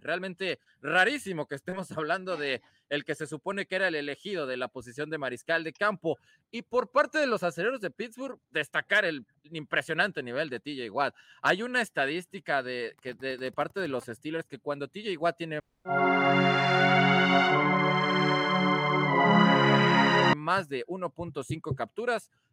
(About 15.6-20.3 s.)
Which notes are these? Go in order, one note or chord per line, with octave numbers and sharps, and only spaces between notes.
C#3 F#3 F5
F#5
D3 F#3 C6
C#3 F3 G#3 B5
B5
A#5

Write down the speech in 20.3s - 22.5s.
más de 1.5 capturas,